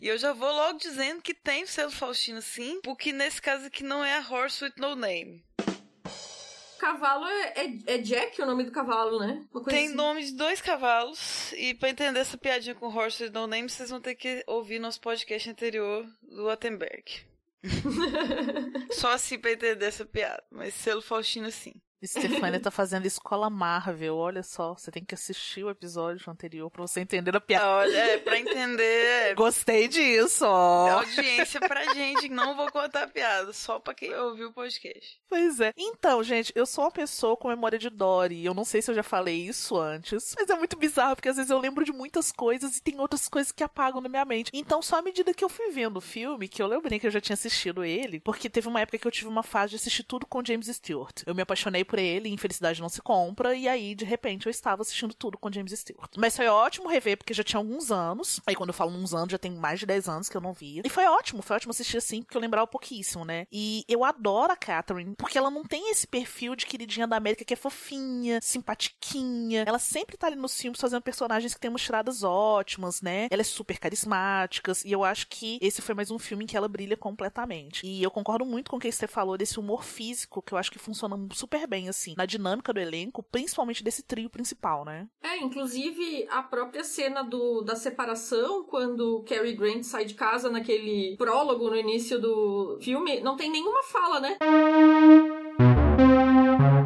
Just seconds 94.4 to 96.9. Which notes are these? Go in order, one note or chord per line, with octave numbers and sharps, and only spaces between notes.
D#4
B2
D2
C4
C#3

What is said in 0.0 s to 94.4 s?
E eu já vou logo dizendo que tem o selo Faustino, sim, porque nesse caso aqui não é a Horse with No Name. Cavalo é, é, é Jack o nome do cavalo, né? Tem assim. nome de dois cavalos, e pra entender essa piadinha com Horse with No Name, vocês vão ter que ouvir nosso podcast anterior do Attenberg. Só assim pra entender essa piada, mas selo Faustino, sim. Stefania tá fazendo escola Marvel, olha só, você tem que assistir o episódio anterior pra você entender a piada. Olha, é, pra entender, é, Gostei disso, é ó. audiência pra gente, não vou contar a piada, só pra quem ouviu o podcast. Pois é. Então, gente, eu sou uma pessoa com memória de Dory. Eu não sei se eu já falei isso antes, mas é muito bizarro porque às vezes eu lembro de muitas coisas e tem outras coisas que apagam na minha mente. Então, só à medida que eu fui vendo o filme, que eu lembrei que eu já tinha assistido ele, porque teve uma época que eu tive uma fase de assistir tudo com James Stewart. Eu me apaixonei por ele, Infelicidade Não Se Compra, e aí, de repente, eu estava assistindo tudo com James Stewart. Mas foi ótimo rever, porque já tinha alguns anos. Aí, quando eu falo uns anos, já tem mais de 10 anos que eu não via. E foi ótimo, foi ótimo assistir assim, porque eu lembrava pouquíssimo, né? E eu adoro a Catherine, porque ela não tem esse perfil de queridinha da América que é fofinha, simpatiquinha. Ela sempre tá ali nos filmes fazendo personagens que têm umas tiradas ótimas, né? Ela é super carismática, e eu acho que esse foi mais um filme em que ela brilha completamente. E eu concordo muito com o que você falou desse humor físico, que eu acho que funciona super bem, assim, na dinâmica do elenco, principalmente desse trio principal, né? É, inclusive a própria cena do, da separação, quando Cary Grant sai de casa naquele prólogo no início do filme, não tem nenhuma fala, né?